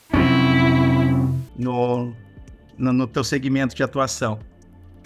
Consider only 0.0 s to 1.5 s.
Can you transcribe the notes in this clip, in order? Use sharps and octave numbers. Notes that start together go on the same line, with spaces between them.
F2 C3 F#3 C4 C#4 E4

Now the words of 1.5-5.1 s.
no, no, no teu segmento de atuação.